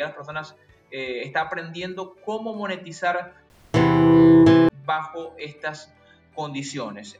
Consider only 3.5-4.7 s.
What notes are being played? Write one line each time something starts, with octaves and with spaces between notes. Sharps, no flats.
E2 C3 E3
C3 E3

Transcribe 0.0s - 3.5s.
de las personas eh, está aprendiendo cómo monetizar